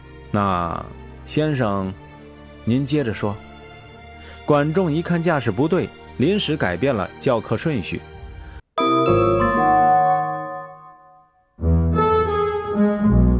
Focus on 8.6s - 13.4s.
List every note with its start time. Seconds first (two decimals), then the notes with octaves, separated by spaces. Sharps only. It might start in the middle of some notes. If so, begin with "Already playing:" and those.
8.78 C3 E4 A#4 D#6 D7
9.06 G#1 F3 C#5 E6
9.40 A#3 C6 D#6 A6
9.57 D#3 F#5
11.62 E2
11.96 A4
12.28 G#4
12.75 G#3
13.08 B1